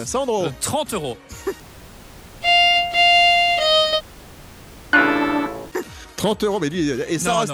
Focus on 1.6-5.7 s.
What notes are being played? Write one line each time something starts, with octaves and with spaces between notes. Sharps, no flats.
F5
F5
D#5
A1 C#3 D4 E4 F4 A4 F#6